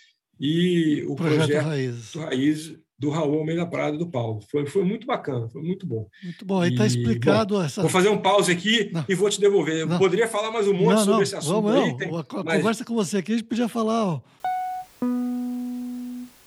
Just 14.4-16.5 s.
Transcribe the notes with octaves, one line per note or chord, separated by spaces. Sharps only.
F#5
B3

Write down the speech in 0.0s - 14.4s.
e o projeto, projeto Raízes. Raízes do Raul Almeida Prado do Paulo. Foi, foi muito bacana, foi muito bom. Muito bom, aí está explicado bom, essa. Vou fazer um pause aqui não. e vou te devolver. Eu não. poderia falar mais um monte não, sobre esse assunto vamos, aí. Tem, a, a mas... conversa com você aqui, a gente podia falar ó,